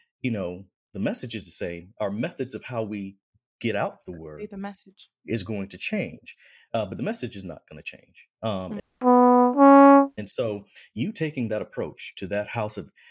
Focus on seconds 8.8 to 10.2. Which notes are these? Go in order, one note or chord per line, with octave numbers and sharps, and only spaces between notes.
B3
C#4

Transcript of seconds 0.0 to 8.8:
you know the message is the same. Our methods of how we get out the word the message is going to change uh, but the message is not going to change um, mm-hmm.